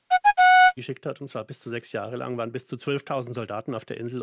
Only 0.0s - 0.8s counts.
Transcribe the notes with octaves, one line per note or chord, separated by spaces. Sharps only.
F#5
G#5
F#5